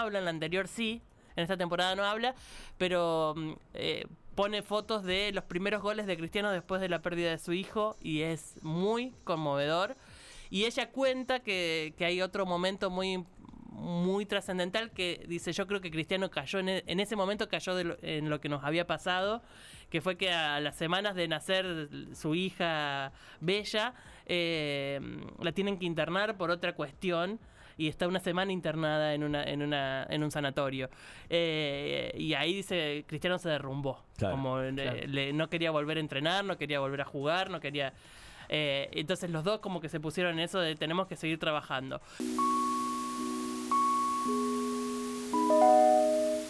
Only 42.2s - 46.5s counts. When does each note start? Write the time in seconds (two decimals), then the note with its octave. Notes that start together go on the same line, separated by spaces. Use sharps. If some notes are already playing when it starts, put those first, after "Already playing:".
Already playing: B3 D#4 F#4
42.38 C#6
43.18 B3 D#4 F#4
43.71 C#6
44.26 B3 G#4
45.32 B3 D#4 G#4 B5
45.50 D#5
45.62 F#5
45.69 D#5